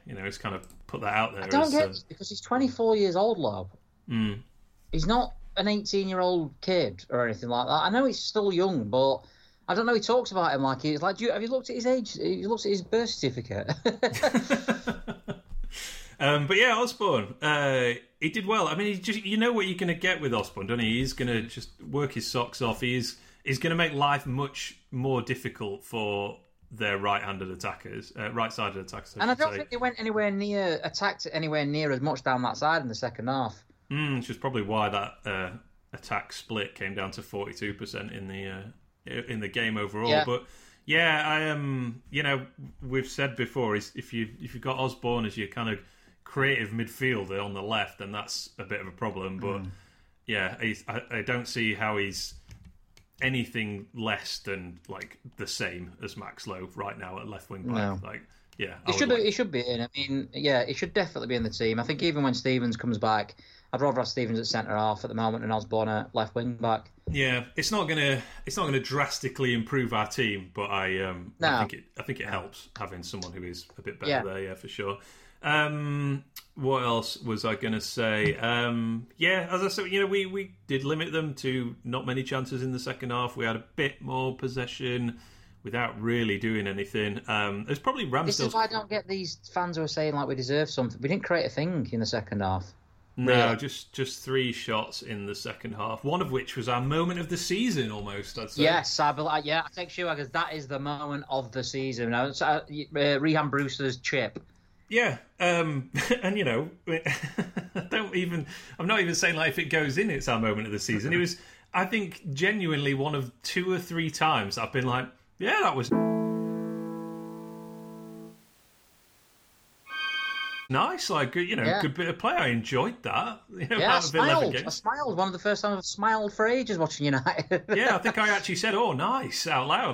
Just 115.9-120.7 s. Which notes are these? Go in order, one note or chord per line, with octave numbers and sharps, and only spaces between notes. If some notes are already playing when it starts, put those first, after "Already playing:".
E3 A3 E4
C#6 D#6 G6